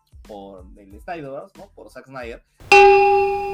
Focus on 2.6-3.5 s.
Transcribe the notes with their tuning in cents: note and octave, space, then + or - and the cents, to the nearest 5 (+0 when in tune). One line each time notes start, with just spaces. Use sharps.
G4 +0 G#5 -40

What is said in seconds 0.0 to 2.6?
por el Snyderverse, ¿no? Por Zack Snyder,